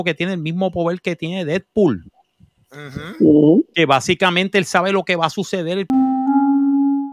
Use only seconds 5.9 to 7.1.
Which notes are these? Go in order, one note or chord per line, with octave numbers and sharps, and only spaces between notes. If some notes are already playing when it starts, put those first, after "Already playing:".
Already playing: C4
C#4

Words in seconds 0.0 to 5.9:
que tiene el mismo poder que tiene Deadpool. Que básicamente él sabe lo que va a suceder